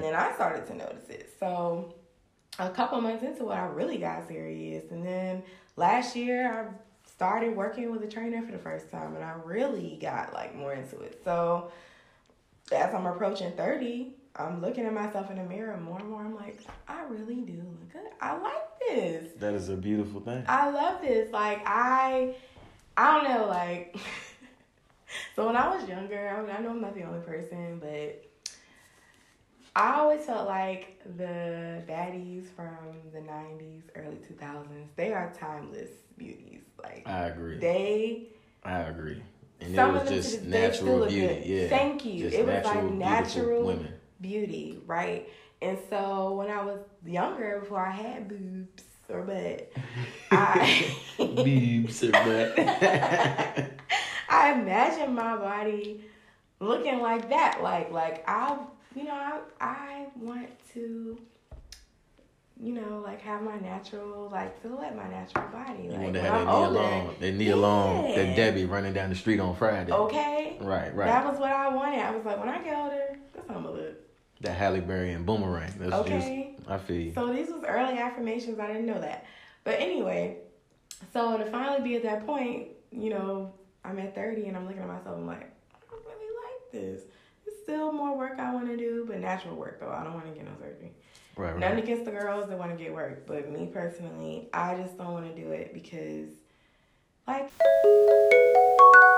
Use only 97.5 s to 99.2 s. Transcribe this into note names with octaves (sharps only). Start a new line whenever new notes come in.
C#5 E5
G#4
C#5 E5
B4 C#7
F#5
B4 C#6
F#6
F#5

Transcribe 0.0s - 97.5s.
then I started to notice it. So a couple months into it, I really got serious. And then last year, I started working with a trainer for the first time, and I really got like more into it. So as I'm approaching 30, I'm looking at myself in the mirror more and more. I'm like, I really do look good. I like this. That is a beautiful thing. I love this. Like I, I don't know. Like, so when I was younger, I, mean, I know I'm not the only person, but I always felt like the baddies from the 90s, early 2000s, they are timeless beauties. Like I agree. They I agree. And some it was just natural beauty. Good. Yeah. Thank you. Just it was like natural women. beauty, right? And so when I was younger, before I had boobs or butt, I boobs or butt. I imagined my body looking like that, like like I you know, I, I want to, you know, like have my natural, like feel like my natural body. You like, want to have that Nia Long, that Nia yeah. Long, that Debbie running down the street on Friday. Okay. Right, right. That was what I wanted. I was like, when I get older, that's how I'm gonna look. That Halle Berry and boomerang. That's okay. Just, I feel you. So these was early affirmations. I didn't know that. But anyway, so to finally be at that point, you know, I'm at 30 and I'm looking at myself. I'm like, I don't really like this still more work I want to do, but natural work though. I don't want to get no surgery. Right, right. Nothing against the girls that want to get work, but me personally, I just don't want to do it because, like